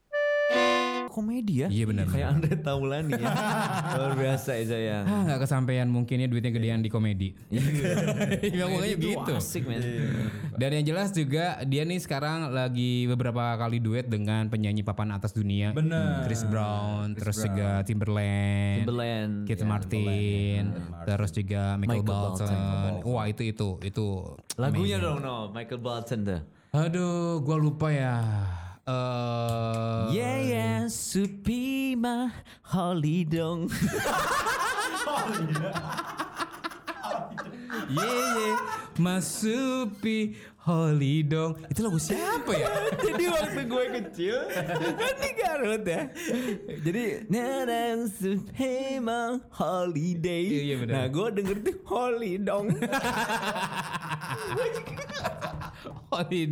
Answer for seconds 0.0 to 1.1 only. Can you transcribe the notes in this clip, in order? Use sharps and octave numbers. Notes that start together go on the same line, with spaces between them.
D5
B3 F4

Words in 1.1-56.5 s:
ke komedi ya. Iya, benar, Kayak Andre Taulani ya. Luar biasa Eza Yang. Ah, nggak kesampaian mungkinnya duitnya gedean di komedi. Iya pokoknya Itu gitu. Asik men. Dan yang jelas juga dia nih sekarang lagi beberapa kali duet dengan penyanyi papan atas dunia. Bener. Chris Brown, terus juga Timberland, Timberland. Keith Ya, Martin, terus juga Michael, Michael Bolton. Bolton. Wah itu itu itu. Lagunya dong no, Michael Bolton tuh. Aduh, gua lupa ya. Eh, Yeah yeah, Supima dong. Yeah yeah, Masupi Holy dong. Itu lagu siapa ya? Jadi waktu gue kecil kan di Garut ya. Jadi Naran Supima Holiday. Iya, iya, benar. Nah gue denger tuh dong. Holy